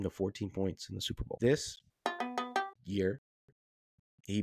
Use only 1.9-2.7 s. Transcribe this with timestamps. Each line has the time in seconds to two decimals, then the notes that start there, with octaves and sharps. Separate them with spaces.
2.06 F4
2.20 B3
2.38 B3
2.56 G4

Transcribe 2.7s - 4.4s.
year, he